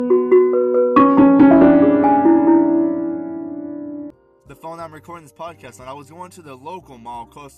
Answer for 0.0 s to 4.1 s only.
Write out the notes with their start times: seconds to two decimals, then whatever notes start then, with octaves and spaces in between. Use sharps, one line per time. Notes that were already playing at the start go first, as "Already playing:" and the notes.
Already playing: B3
0.10 F#4
0.32 F#4
0.53 B4
0.74 B4
0.96 C#4 C#6
1.17 C#4 A5
1.40 C#4 A5
1.51 E4
1.61 C#4 D4
1.82 G#4
2.04 G#5
2.25 E4
2.47 E4